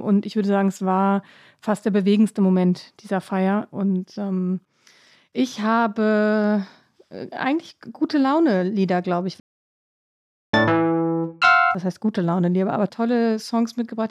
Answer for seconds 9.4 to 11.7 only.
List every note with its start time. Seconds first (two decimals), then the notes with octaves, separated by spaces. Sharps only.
10.53 A2 D4 A6
10.68 E3
11.42 F5 F#5 C6 E6 F6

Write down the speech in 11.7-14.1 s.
Was heißt gute Laune-Lieder? Aber tolle Songs mitgebracht.